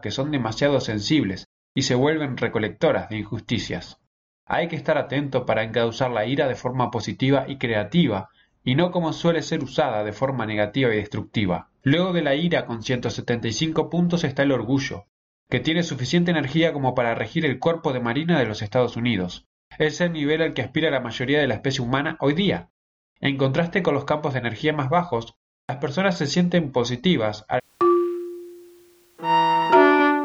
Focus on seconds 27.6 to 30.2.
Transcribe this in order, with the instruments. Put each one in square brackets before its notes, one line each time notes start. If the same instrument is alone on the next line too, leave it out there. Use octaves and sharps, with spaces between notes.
[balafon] F4
[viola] E3 A#5
[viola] D4 [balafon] F#4 E5 A#5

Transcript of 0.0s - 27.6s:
que son demasiado sensibles y se vuelven recolectoras de injusticias. Hay que estar atento para encauzar la ira de forma positiva y creativa, y no como suele ser usada de forma negativa y destructiva. Luego de la ira con 175 puntos está el orgullo, que tiene suficiente energía como para regir el cuerpo de marina de los Estados Unidos. Es el nivel al que aspira la mayoría de la especie humana hoy día. En contraste con los campos de energía más bajos, las personas se sienten positivas al